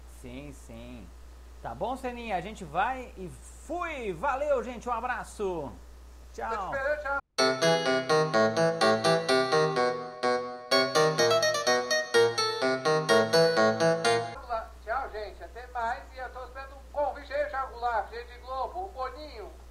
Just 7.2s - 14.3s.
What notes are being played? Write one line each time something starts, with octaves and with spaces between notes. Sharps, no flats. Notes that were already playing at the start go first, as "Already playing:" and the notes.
C3 A4
E3 G#4
C3
D#3
A2
E3
A2 G4
E3 G4
C3 G4
D#3
B2
B2
C3 C#5
D#3 D5
A#2 D#5
E5
D#5
D5
B2 D#5
D#5
A#2 A#4
A4
C3
D#3
A2 A#4
E3 B4
A2
E3
A#2 F4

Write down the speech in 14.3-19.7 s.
Tchau, gente. Até mais. E eu tô esperando um convite aí, Thiago Goulart, Rede Globo, o Boninho.